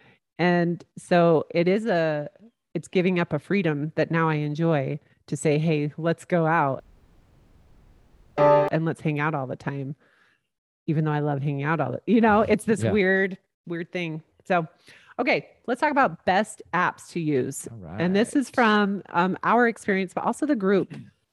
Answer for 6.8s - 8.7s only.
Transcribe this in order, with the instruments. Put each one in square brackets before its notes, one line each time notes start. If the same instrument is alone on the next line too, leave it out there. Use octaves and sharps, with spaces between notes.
[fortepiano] D3 [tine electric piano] G4 G#4 [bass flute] D5